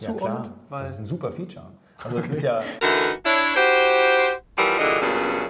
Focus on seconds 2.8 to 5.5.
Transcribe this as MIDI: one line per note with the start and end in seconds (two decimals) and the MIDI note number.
2.82 3.11 50
2.82 3.11 52
2.82 3.11 57
2.82 3.11 63
2.82 3.11 66
2.82 3.11 70
3.25 3.54 62
3.25 3.54 64
3.25 3.54 73
3.55 4.31 64
3.55 4.31 66
3.55 4.31 67
3.55 4.31 72
4.57 4.78 52
4.57 4.78 53
4.57 4.78 55
4.57 4.78 59
4.57 4.78 65
4.57 4.78 70
4.79 4.99 43
4.79 4.99 46
4.79 4.99 50
4.79 4.99 52
4.79 4.99 68
4.79 4.99 75
5.01 5.45 42
5.01 5.45 46
5.01 5.45 49
5.01 5.45 55
5.01 5.45 59
5.01 5.45 62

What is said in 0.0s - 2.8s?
ja, zuordnet? Klar. das ist ein super Feature. Also es ist ja,